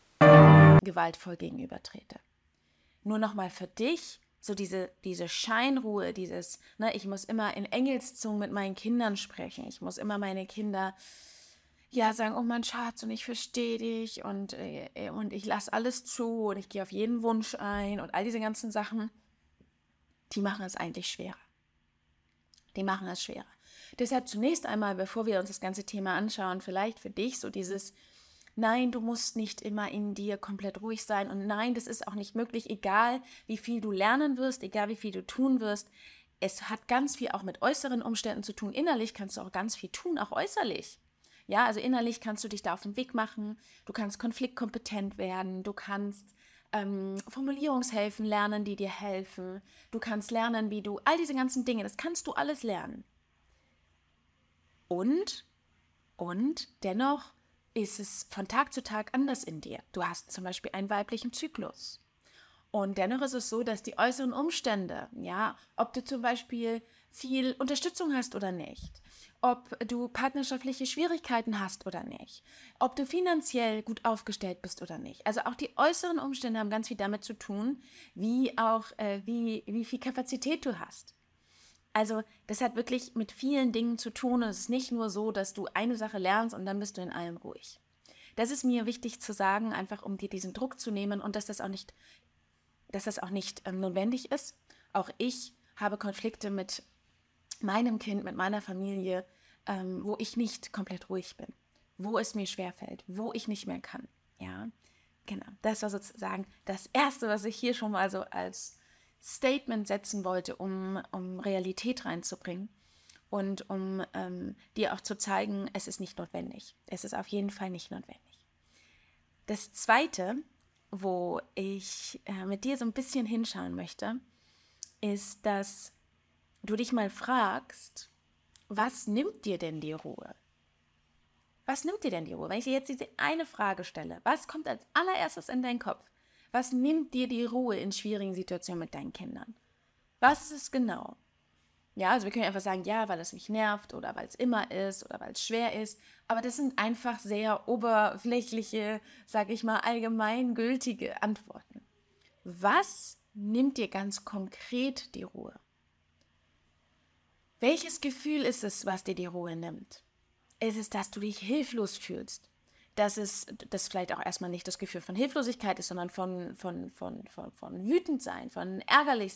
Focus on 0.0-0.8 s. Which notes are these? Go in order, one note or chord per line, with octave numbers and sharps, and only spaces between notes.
D#3 D5
G2